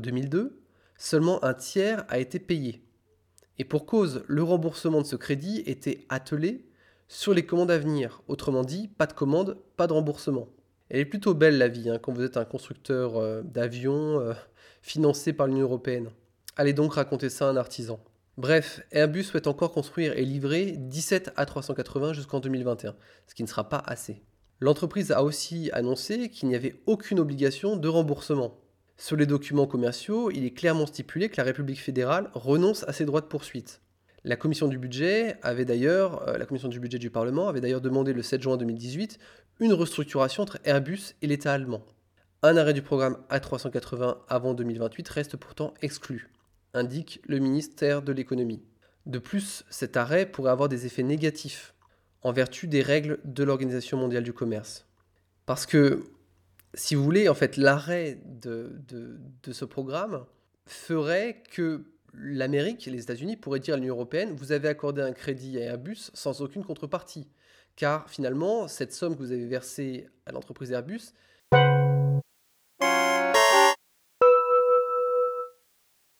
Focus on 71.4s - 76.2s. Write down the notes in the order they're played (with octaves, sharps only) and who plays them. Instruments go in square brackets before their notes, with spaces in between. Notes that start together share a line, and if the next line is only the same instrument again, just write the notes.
[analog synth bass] C#3 [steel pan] B4 C5 F#5
[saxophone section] F#3 C#4 F4 [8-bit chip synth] C6
[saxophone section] A3 [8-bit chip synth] C#5 A#5 C6
[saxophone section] D4 G4
[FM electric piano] B4 E6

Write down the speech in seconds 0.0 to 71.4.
2002, seulement un tiers a été payé. Et pour cause, le remboursement de ce crédit était attelé sur les commandes à venir. Autrement dit, pas de commande, pas de remboursement. Elle est plutôt belle la vie hein, quand vous êtes un constructeur euh, d'avions euh, financé par l'Union Européenne. Allez donc raconter ça à un artisan. Bref, Airbus souhaite encore construire et livrer 17 A380 jusqu'en 2021, ce qui ne sera pas assez. L'entreprise a aussi annoncé qu'il n'y avait aucune obligation de remboursement. Sur les documents commerciaux, il est clairement stipulé que la République fédérale renonce à ses droits de poursuite. La commission du budget euh, la commission du budget du Parlement avait d'ailleurs demandé le 7 juin 2018 une restructuration entre Airbus et l'État allemand. Un arrêt du programme A380 avant 2028 reste pourtant exclu, indique le ministère de l'économie. De plus, cet arrêt pourrait avoir des effets négatifs en vertu des règles de l'Organisation mondiale du commerce. Parce que si vous voulez, en fait, l'arrêt de, ce programme ferait que l'Amérique, les États-Unis pourraient dire à l'Union européenne, vous avez accordé un crédit à Airbus sans aucune contrepartie. Car finalement, cette somme que vous avez versée à l'entreprise Airbus